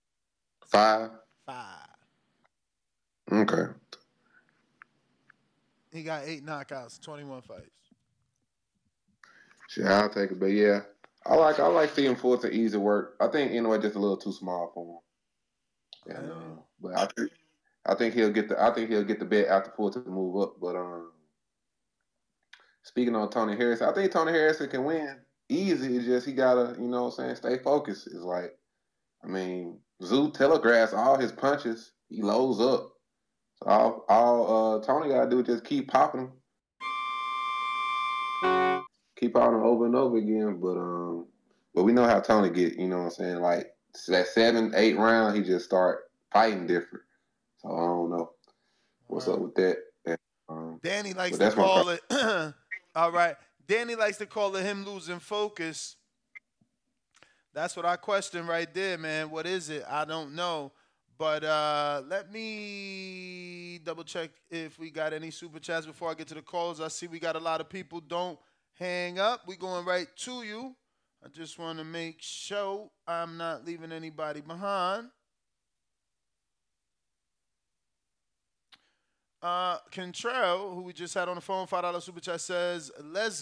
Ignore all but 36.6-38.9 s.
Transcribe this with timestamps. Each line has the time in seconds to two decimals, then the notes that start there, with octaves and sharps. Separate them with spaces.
36.81 C6 D6
38.43 C#3 F#3 F#4